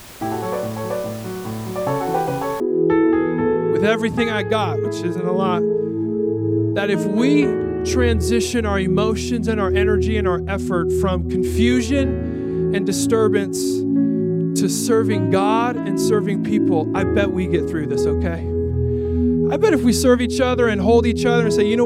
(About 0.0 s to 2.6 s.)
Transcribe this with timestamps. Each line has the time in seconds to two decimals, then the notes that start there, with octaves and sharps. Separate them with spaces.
0.21 A2 E4 G4
0.31 F#4 A4
0.42 F#3 A4 C#5
0.52 B4 D5
0.63 A2
0.76 A4 C#5
0.83 F#3
0.90 B4 D5
1.04 A2
1.24 F#3
1.45 A2
1.66 F#3
1.76 D5
1.86 C#3 A4 C#5
2.00 F#4 A4
2.07 E3
2.14 G4 B4
2.27 C#3 G4 B4
2.41 A4 C#5